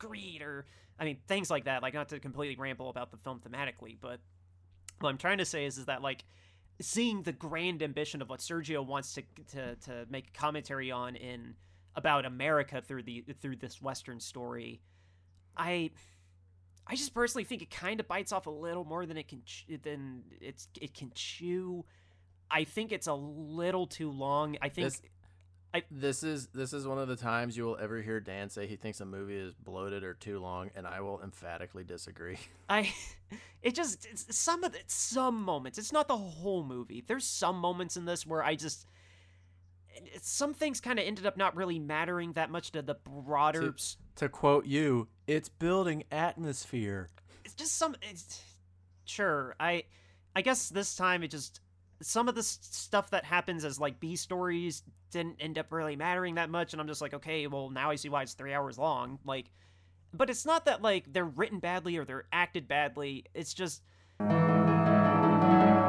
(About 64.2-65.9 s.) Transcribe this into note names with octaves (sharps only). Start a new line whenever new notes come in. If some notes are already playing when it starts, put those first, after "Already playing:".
Already playing: G#2
E3
G#2
E3 G#4
G#2 E4
E3 D4
G#2 E4
F#3
E4
G#2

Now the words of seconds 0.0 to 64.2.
greed or I mean things like that like not to completely ramble about the film thematically but what I'm trying to say is is that like seeing the grand ambition of what Sergio wants to to to make commentary on in about America through the through this western story I I just personally think it kind of bites off a little more than it can than it's it can chew. I think it's a little too long. I think this, I, this is this is one of the times you will ever hear Dan say he thinks a movie is bloated or too long, and I will emphatically disagree. I, it just some of the, some moments. It's not the whole movie. There's some moments in this where I just some things kind of ended up not really mattering that much to the broader. To, to quote you, it's building atmosphere. It's just some. It's, sure, I, I guess this time it just some of the stuff that happens as like B stories didn't end up really mattering that much, and I'm just like, okay, well now I see why it's three hours long. Like, but it's not that like they're written badly or they're acted badly. It's just